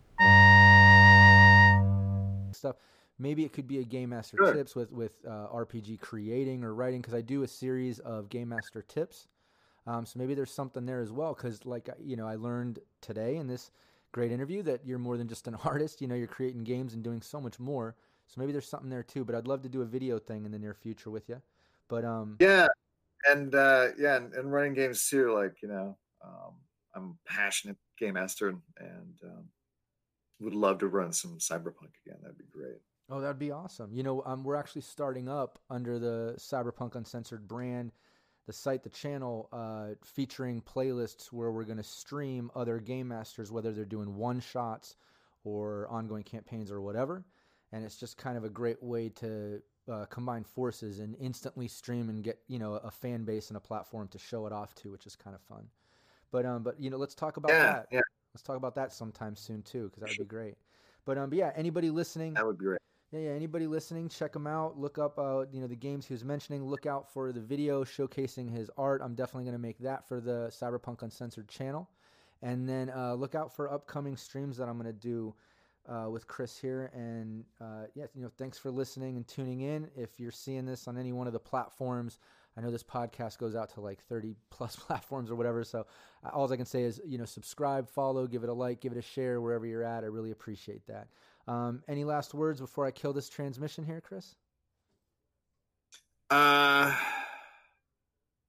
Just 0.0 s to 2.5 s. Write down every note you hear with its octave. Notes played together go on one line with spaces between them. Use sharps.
G2 A#5